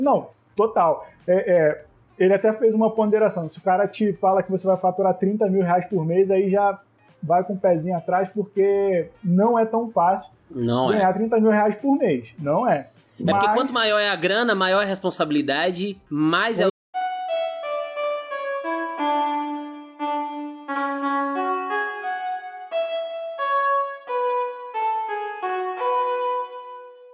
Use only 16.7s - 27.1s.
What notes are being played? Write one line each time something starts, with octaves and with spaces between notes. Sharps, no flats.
F#5
E5
D5
D5
C#5
E4
D4
D4
C#4
C#4
F#4
G#4
F#5
E5
C#5
B4
A4
G#4
F#4
B4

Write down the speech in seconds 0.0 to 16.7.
Não, total. É, é, ele até fez uma ponderação. Se o cara te fala que você vai faturar 30 mil reais por mês, aí já vai com o pezinho atrás, porque não é tão fácil Não é. ganhar 30 mil reais por mês. Não é. É porque Mas- quanto maior é a grana, maior é a responsabilidade, mais é o